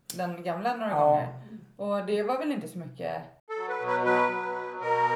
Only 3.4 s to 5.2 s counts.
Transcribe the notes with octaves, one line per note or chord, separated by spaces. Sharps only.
A4
F#3
B4
B2
B4
F#3 B4
F#3
B2
B2 A#4